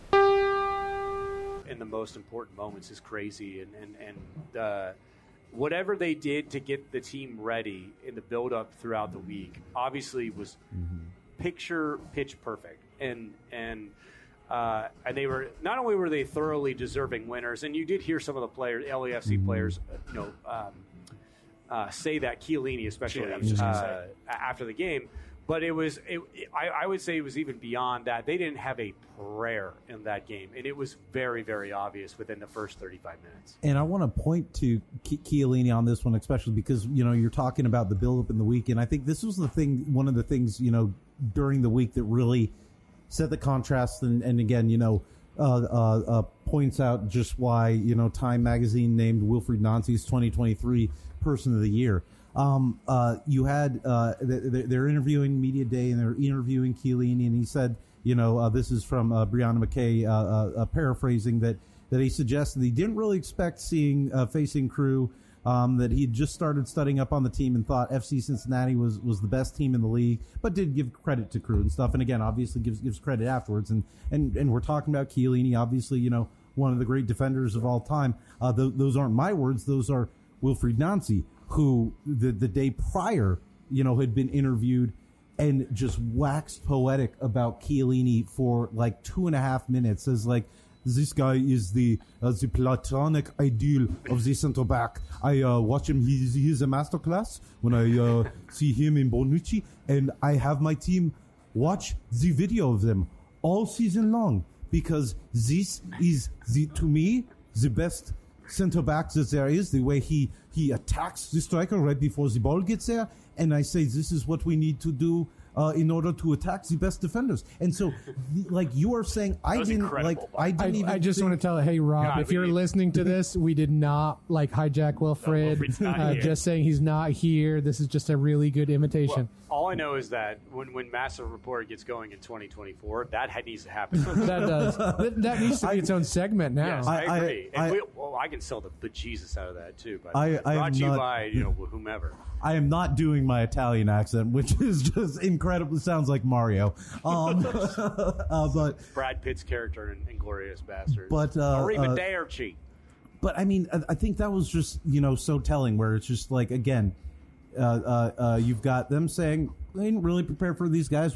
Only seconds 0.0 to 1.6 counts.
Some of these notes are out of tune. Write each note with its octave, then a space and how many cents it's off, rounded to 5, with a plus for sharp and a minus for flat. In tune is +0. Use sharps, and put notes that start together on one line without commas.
G4 +15